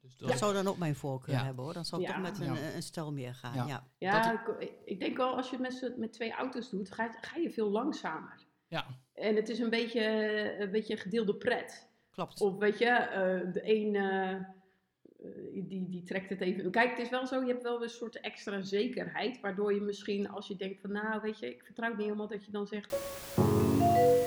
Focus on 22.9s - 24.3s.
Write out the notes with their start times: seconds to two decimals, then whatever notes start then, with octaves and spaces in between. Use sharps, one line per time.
22.92 C#5
23.38 F#2 A2 C#3
23.60 C#4
23.80 F5
23.95 B4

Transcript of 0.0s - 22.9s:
Dus dat, dat zou dan ook mijn voorkeur ja. hebben hoor. Dan zou ik ja. toch met een, ja. een stel meer gaan. Ja, ja. ja ik, ik, denk wel als je het met, met twee auto's doet, ga je, ga je veel langzamer. Ja. En het is een beetje een beetje gedeelde pret. Klopt. Of weet je, uh, de een uh, eh, die, die trekt het even. Kijk, het is wel zo, je hebt wel een soort extra zekerheid, waardoor je misschien als je denkt van, nou, weet je, ik vertrouw niet helemaal dat je dan zegt,